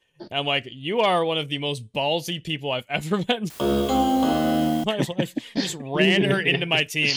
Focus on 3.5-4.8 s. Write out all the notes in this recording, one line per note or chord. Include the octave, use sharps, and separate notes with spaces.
C#2
C4
D#2